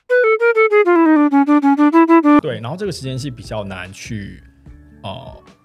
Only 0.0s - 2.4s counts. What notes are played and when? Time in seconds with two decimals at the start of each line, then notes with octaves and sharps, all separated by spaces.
0.10 B4
0.24 A4
0.40 A#4
0.55 A4
0.71 G#4
0.86 F4
0.96 E4
1.06 D#4
1.16 D4
1.31 C#4
1.47 D4
1.62 C#4
1.77 D4
1.93 E4
2.08 E4
2.23 D4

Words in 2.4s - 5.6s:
对，然后这个时间是比较难去哦、呃，